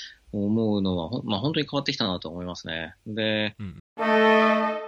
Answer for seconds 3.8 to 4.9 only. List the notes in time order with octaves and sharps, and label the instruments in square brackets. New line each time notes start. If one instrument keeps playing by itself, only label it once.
[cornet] A3 [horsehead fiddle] A4 D#5